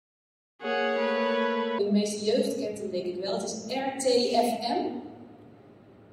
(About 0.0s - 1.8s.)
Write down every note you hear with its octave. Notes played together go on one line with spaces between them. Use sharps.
A#3 G#4 C#5 F#5
A3 B4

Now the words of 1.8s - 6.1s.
en de meeste jeugd kent hem denk ik wel. Het is RTFM.